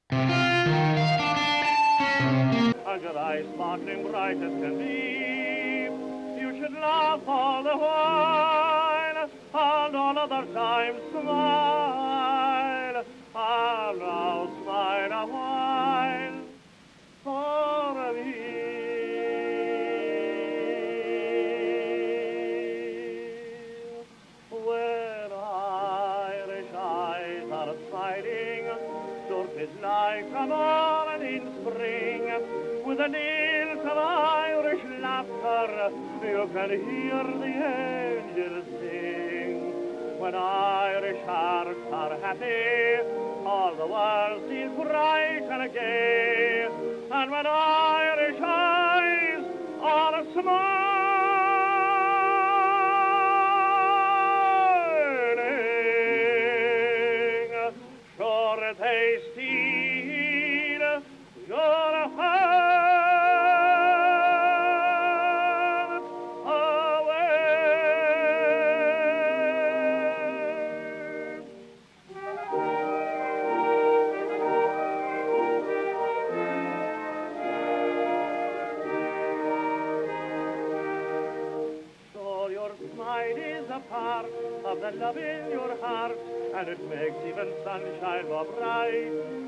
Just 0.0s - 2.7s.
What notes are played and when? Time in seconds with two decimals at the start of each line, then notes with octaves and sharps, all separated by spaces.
0.12 C3
0.29 F4
0.66 D#3
0.97 F5
1.19 D4
1.36 D4
1.65 A5
2.00 C#4
2.20 C3
2.52 A#3